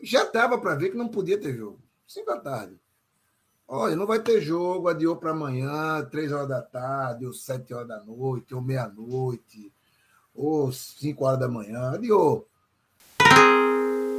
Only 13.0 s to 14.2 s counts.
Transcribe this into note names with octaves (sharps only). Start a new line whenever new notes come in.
B4
A#4
C4
G#4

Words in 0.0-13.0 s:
já dava para ver que não podia ter jogo. 5 da tarde. Olha, não vai ter jogo, adiou para amanhã, 3 horas da tarde, ou 7 horas da noite, ou meia-noite, ou 5 horas da manhã, adiou.